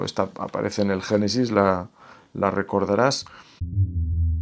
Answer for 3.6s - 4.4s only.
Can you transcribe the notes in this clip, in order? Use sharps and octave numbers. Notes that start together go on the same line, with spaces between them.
F2
G2
F2
E2
E2